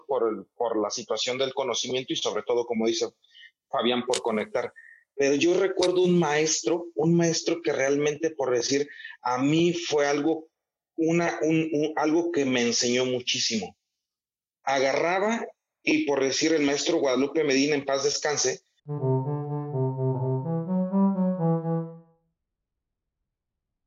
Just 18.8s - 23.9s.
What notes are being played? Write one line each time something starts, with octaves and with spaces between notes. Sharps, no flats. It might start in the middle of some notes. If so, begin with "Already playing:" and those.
D3
C3
D3
D3
C3
C3
B2
C3
E3
F#3
G3
F#3
E3
E3